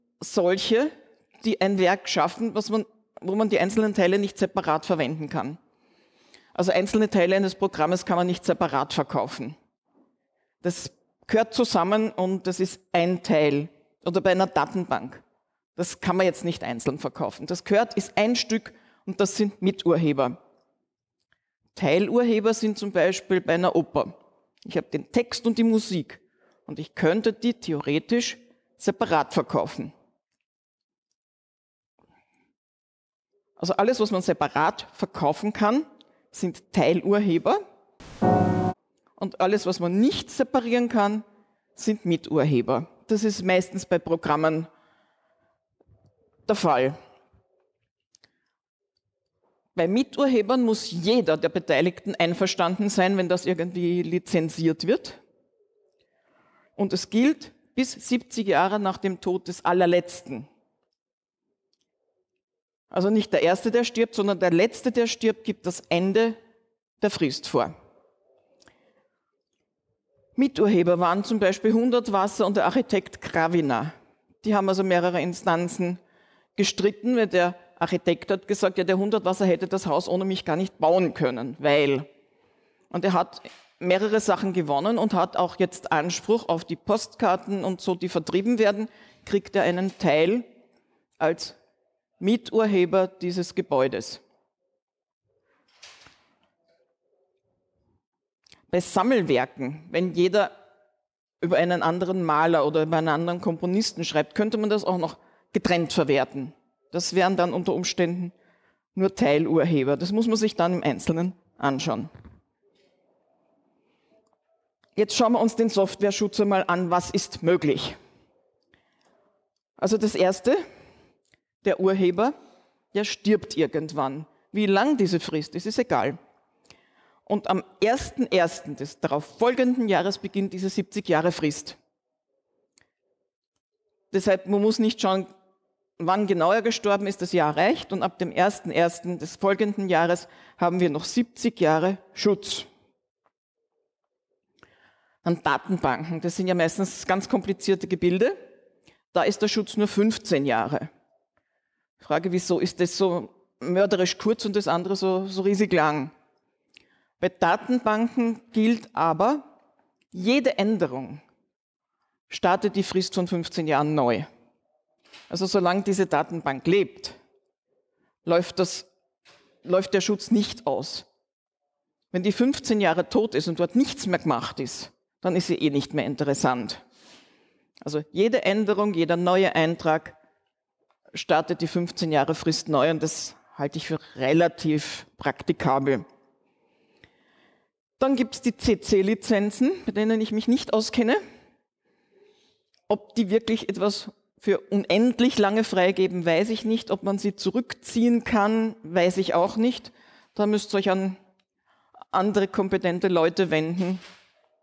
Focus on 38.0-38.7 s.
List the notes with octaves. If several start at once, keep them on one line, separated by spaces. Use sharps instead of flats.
A#1 G#2 F#3 D#4 F#4